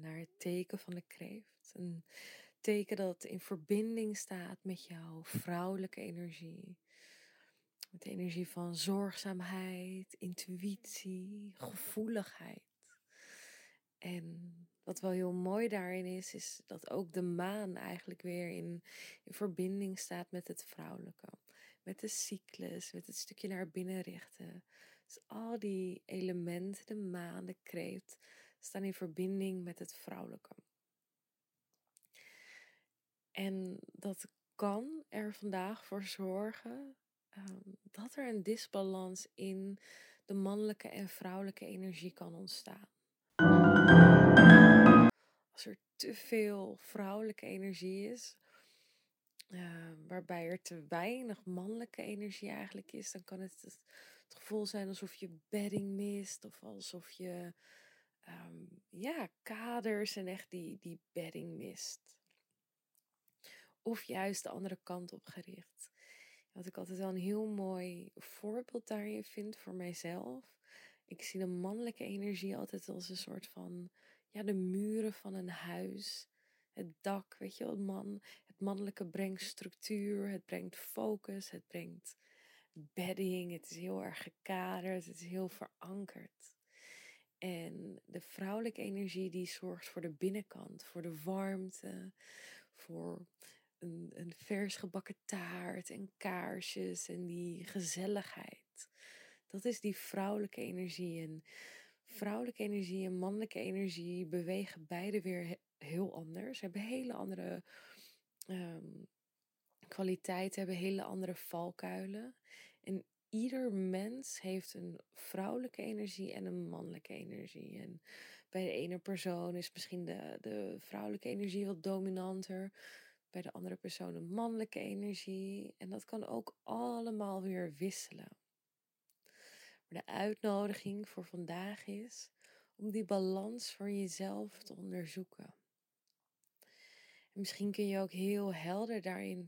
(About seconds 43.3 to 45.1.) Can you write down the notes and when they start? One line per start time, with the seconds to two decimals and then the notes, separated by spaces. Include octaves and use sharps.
43.39 G#1 G2 E3 F#6
43.64 F6
43.76 F#6
43.88 G1 F2 C3 E3 G6
44.01 F#6
44.37 A#1 A2 E3 G6
44.50 G#6
44.86 A#2 D#6